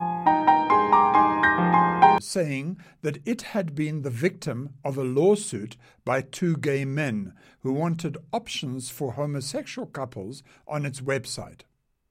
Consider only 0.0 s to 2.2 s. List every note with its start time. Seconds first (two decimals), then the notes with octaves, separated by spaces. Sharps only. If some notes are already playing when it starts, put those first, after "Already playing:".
Already playing: F3 G#5
0.26 D#4 G5 A#5
0.47 G5 A#5
0.70 G#3 G#5 C6
0.92 A#5 D6
1.14 D#4 G#5 C6
1.43 G6 A#6
1.58 F3
1.73 G#5 C6
2.02 G#3 G5 A#5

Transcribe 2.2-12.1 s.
saying that it had been the victim of a lawsuit by two gay men who wanted options for homosexual couples on its website.